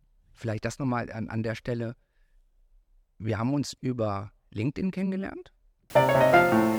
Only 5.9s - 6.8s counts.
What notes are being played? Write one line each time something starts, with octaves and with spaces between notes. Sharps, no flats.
C3 D5
C#5
C3
D#5
F3 F5
A2